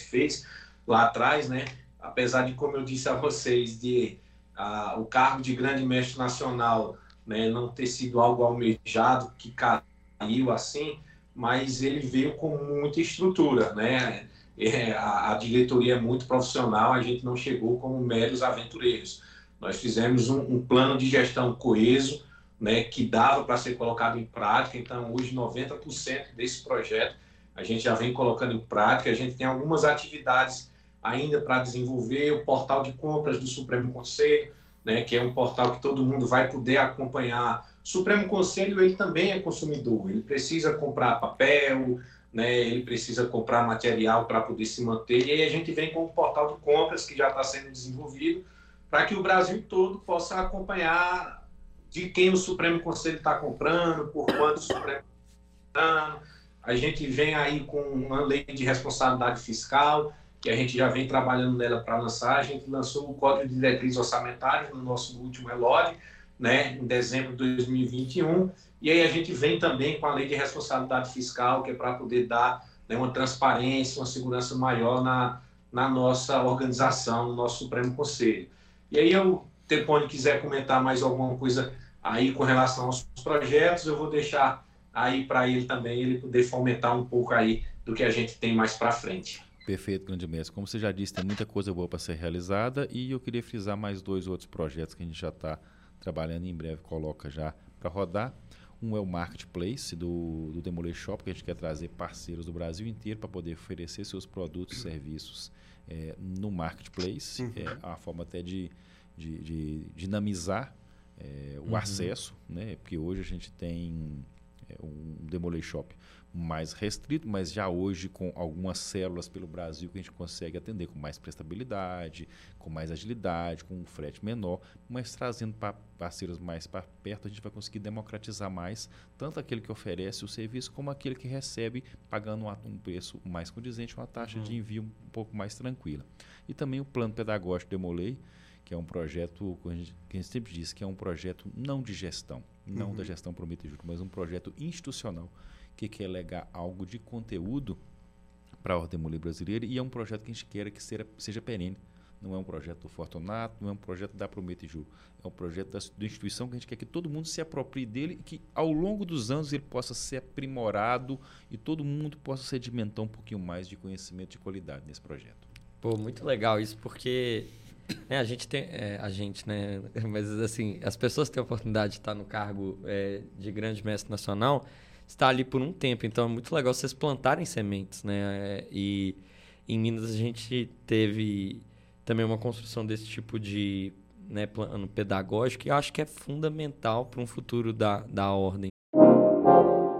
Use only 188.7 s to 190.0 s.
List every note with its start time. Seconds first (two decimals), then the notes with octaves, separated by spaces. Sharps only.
188.95 C3 E3 G3 A#3 D4 D#4 F4
189.42 D2 C#3 F3 F4 G4